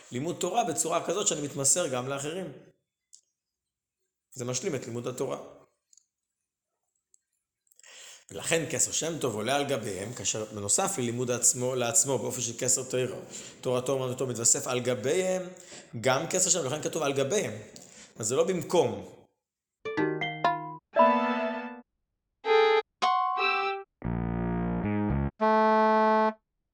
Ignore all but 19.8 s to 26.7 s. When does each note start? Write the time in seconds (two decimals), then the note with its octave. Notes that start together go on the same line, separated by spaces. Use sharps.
19.85 A4 D5
19.97 D#3 D#4 F#4 G4 B6
20.21 F5 C7 G7
20.44 F4 B5
20.96 A#3 B3 D5 E5 A5 B5
22.46 G#4 A4 G5
23.02 F#5 C6 C#6
23.38 G4 E6
24.05 A#1
24.84 G#2
25.10 C#2
25.41 A3